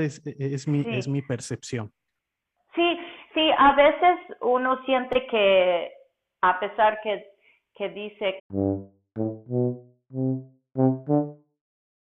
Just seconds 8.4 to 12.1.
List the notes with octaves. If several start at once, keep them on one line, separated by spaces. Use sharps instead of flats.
G2
A2
B2
C3
C3
D3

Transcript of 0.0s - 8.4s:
es, es, mi, es mi percepción. Sí, sí, a veces uno siente que a pesar que, que dice